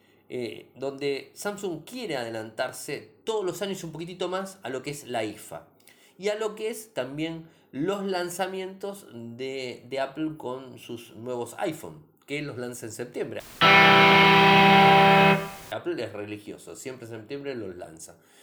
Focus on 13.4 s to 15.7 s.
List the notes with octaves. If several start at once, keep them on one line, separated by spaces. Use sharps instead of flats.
E3 G3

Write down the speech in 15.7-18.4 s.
Apple es religioso, siempre en septiembre los lanza.